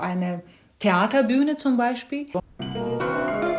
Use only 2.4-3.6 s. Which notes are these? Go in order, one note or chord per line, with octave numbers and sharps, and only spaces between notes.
C2 F#7
B2 A#3 A#4
C#3 E3 C4 F#4 B4
D4 E5
G#3 C#6 F6 C7
F4 D5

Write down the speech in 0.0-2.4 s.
eine Theaterbühne zum Beispiel, wo